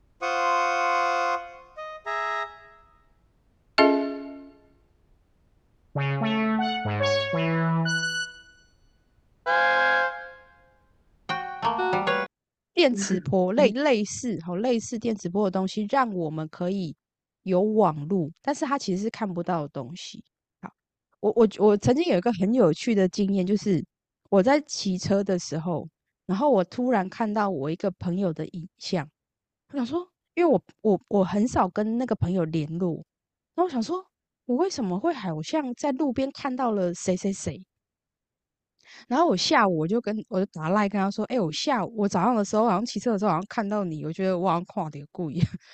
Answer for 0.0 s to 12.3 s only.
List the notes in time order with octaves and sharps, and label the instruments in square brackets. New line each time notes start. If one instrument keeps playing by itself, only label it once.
[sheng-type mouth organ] F4 C5 F#5 C#6 D#6
D#5
G#4 E5 A#5
[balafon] C#4 F4 G#4 A4 D#5 E5
[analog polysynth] C#3
A3
F#5
G#2
C#5
E3
F#6
F#6
[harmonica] C5 F5 G#5
[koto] F#4 G5
A3 A#3
[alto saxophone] F#4
[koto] G3
[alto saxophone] B4 [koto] C#5 F5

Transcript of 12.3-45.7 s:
电磁波类类似，好类似电磁波的东西，让我们可以有网路，但是他其实是看不到的东西。好，我我我曾经有一个很有趣的经验，就是我在骑车的时候，然后我突然看到我一个朋友的影像，我想说，因为我我我很少跟那个朋友联络，然后我想说。我为什么会好像在路边看到了谁谁谁？然后我下午我就跟我就打赖跟他说：“哎，我下午我早上的时候好像骑车的时候好像看到你，我觉得我好像跨点故意。”